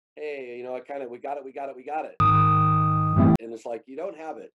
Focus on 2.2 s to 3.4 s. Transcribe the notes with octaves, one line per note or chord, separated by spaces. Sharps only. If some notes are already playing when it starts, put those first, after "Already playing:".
Already playing: G#2 D#3 D#6
A2 E3 G3 C4 E4